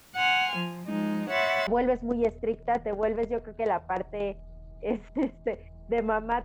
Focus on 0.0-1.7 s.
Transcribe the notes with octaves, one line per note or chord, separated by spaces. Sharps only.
F#5 G#5 C6 F6
F3
F3 G#3 D#4
C#5 E5 F#5 B5 C6 A6